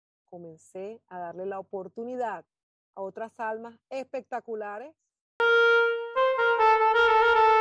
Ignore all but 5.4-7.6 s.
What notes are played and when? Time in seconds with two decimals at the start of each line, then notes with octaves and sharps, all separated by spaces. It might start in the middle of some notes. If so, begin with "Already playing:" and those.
Already playing: A#4
6.16 C5
6.38 A#4
6.59 A4
6.80 A4
6.94 A#4
7.08 A4
7.22 A#4
7.35 A4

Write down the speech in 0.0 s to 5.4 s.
comencé a darle la oportunidad a otras almas espectaculares